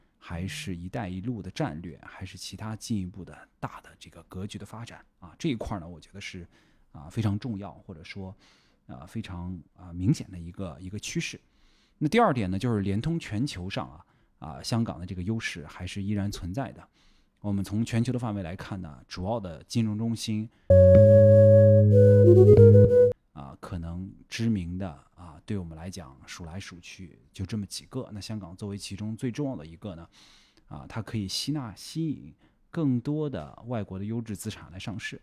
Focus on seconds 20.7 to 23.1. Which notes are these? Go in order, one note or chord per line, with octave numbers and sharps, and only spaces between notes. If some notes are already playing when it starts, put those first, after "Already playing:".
Already playing: F#2 C#5
G#2
B4
F4
F#4
G#4
G#2 A#4
B4
B4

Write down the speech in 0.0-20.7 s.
还是一带一路的战略，还是其他进一步的大的这个格局的发展啊，这一块呢，我觉得是啊非常重要，或者说啊非常啊明显的一个一个趋势。那第二点呢，就是联通全球上啊啊，香港的这个优势还是依然存在的。我们从全球的范围来看呢，主要的金融中心。